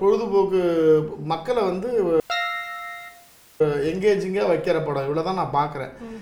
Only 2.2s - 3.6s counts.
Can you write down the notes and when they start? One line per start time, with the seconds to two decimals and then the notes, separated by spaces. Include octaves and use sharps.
2.30 F5 E6 A#6 C7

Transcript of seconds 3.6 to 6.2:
எங்கேஜிங்காக வைக்கிற படம். இவ்வளோ தான் நான் பார்க்குறேன்